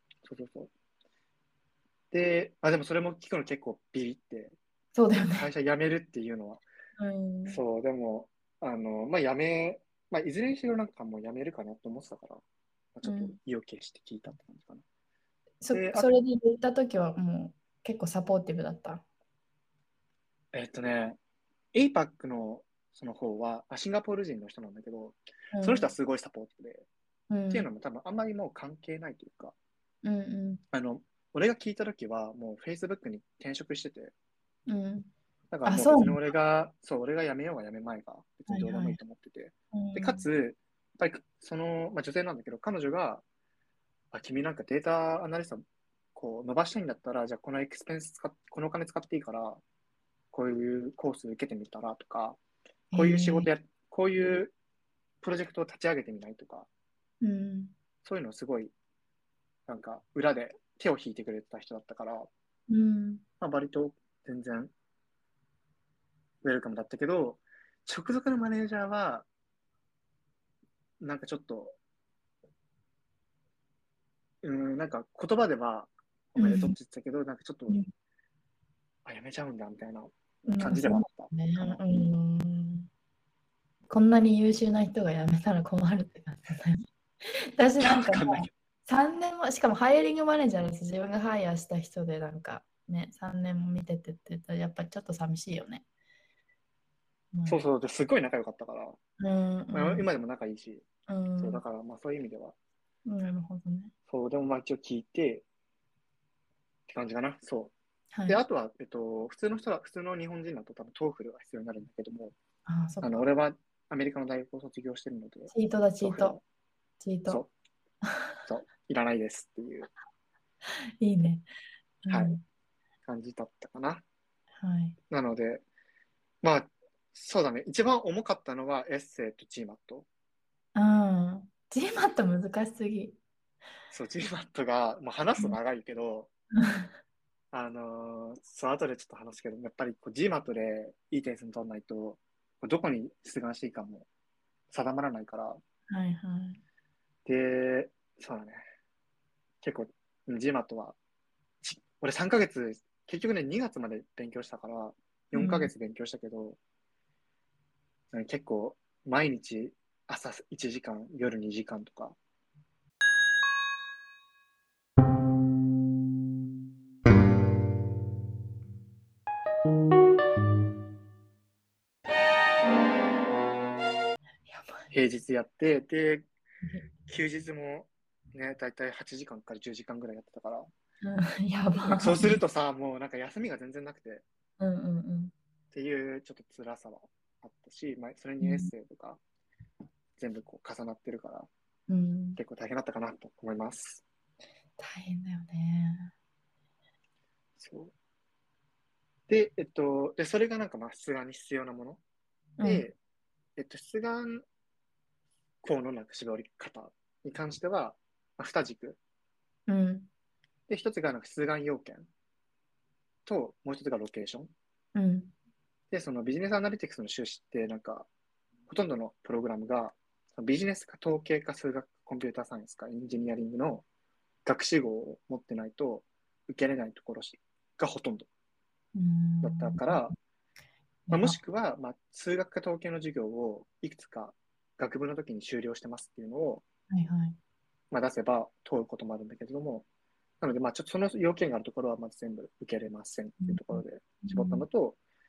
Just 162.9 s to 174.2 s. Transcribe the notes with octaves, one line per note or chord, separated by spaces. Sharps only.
G#6
C#6
C3 C4
G2 A#2
G#5
D#5
D#3
F#4
D5
G#2
D#5 F#5 G5 A5 A#5
C3 G#3 A#3 B3 D4
B2
A#4 F5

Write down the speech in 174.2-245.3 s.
平日やって、で、休日も ね、だいたい8時間から10時間ぐらいやってたから、うんやばい。そうするとさ、もうなんか休みが全然なくて、っうんうんうん。ていうちょっと辛さはあったし、まあ、それにエッセイとか、全部こう重なってるから、うん、結構大変だったかなと思います。大変だよね。そう。で、えっと、で、それがなんかまあ出願に必要なもの。うんで、えっと、出願校のなんか絞り方に関しては、まあ、二軸。うん。で、一つがなんか出願要件と、もう一つがロケーション。うん。で、そのビジネスアナリティクスの修士って、なんか、ほとんどのプログラムが、ビジネスか統計か数学、コンピューターサイエンスかエンジニアリングの学士号を持ってないと受けれないところがほとんどうんだったから、まあ、もしくは、まあ、数学か統計の授業をいくつか学部の時に修了してますっていうのを、はいはい。まあ、出せば通ることもあるんだけれども、なので、まあ、ちょっとその要件があるところはまず全部受けれませんっていうところで絞ったのと、